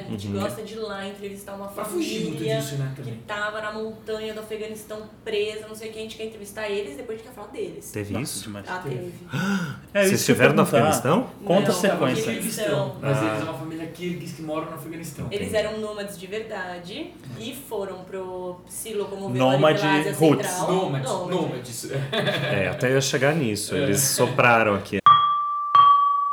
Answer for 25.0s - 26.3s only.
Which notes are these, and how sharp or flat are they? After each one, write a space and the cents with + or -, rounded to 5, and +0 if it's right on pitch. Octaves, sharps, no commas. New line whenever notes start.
D6 -10
D6 -45